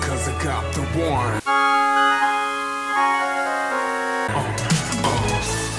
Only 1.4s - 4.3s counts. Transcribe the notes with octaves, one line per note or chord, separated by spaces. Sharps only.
C#4 G#4 C#6 F6
D#6 F#6
A#5
C#4 G#4 G#5 C6
C6
C#4 F#4 A#5 C#6
F#5
C#5 F5
C#5
C5 D#5
C4 F#4 A#4 C#5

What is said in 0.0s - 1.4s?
one.